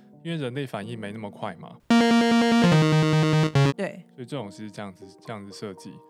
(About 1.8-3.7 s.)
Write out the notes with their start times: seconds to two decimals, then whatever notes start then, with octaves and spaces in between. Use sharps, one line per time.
1.90 A#3
2.64 F3
2.72 D#3
3.55 C#3